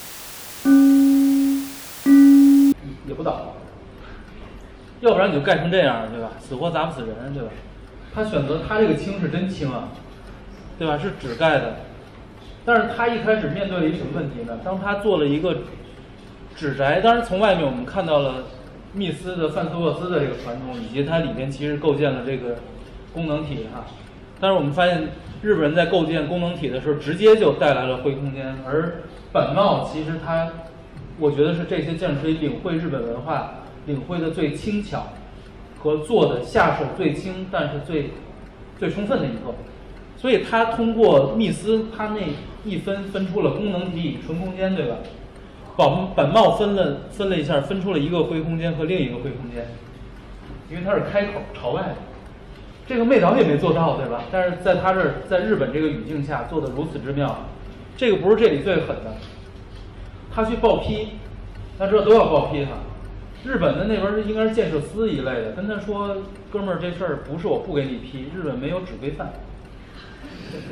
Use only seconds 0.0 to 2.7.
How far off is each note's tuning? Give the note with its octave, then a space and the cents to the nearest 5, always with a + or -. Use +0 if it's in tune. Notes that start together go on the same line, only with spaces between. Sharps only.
C#4 -15
C#4 +10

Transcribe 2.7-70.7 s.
也不倒。要不然你就盖成这样，对吧？死活砸不死人，对吧？他选择他这个轻是真轻啊，对吧？是纸盖的。但是他一开始面对了一什么问题呢？当他做了一个纸宅，当然从外面我们看到了密斯的范斯沃斯的这个传统，以及它里面其实构建了这个功能体哈。但是我们发现日本人在构建功能体的时候，直接就带来了灰空间。而本茂其实他，我觉得是这些建筑师领会日本文化领会的最轻巧和做的下手最轻，但是最最充分的一个。所以他通过密斯，他那一分分出了功能体与纯空间，对吧？本本茂分了分了一下，分出了一个灰空间和另一个灰空间，因为它是开口朝外的。这个妹岛也没做到，对吧？但是在他这儿，在日本这个语境下做的如此之妙，这个不是这里最狠的。他去报批，他知道都要报批哈。日本的那边应该是建设司一类的，跟他说：“哥们儿，这事儿不是我不给你批，日本没有纸规范。”